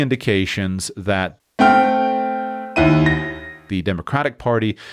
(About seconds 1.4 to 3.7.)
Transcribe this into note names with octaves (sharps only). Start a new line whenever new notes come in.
A3 C4 G5 F6
D#2 E4 D#7
A#6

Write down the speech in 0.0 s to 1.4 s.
indications that